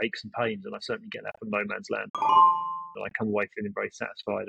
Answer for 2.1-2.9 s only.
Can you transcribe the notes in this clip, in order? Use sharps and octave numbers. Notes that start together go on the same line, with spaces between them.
D6
A5
C6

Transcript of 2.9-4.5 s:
And I come away feeling very satisfied.